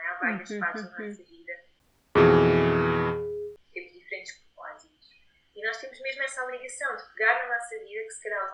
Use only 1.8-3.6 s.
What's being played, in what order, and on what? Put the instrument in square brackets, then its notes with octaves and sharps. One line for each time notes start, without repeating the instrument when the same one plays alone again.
[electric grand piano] F2 B2 E3 [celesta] G#4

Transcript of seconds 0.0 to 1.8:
Há várias uhum. fases na nossa vida,